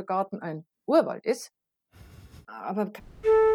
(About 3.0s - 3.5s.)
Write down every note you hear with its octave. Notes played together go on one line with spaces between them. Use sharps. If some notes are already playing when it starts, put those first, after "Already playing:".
A4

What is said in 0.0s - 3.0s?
Garten ein Urwald ist. Aber